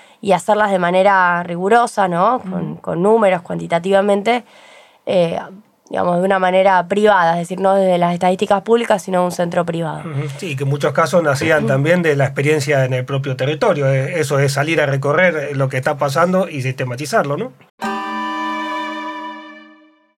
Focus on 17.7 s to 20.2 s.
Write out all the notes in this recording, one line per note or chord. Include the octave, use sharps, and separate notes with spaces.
A3 D#4 G4 D5 G5 A#5 B5